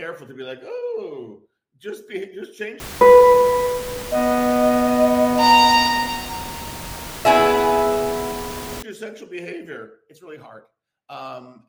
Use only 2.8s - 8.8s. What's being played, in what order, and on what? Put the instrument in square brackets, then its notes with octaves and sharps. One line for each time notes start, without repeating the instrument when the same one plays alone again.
[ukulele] B4
[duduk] B3 [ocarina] D#5
[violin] A#5
[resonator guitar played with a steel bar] B3 E4 G#4 E5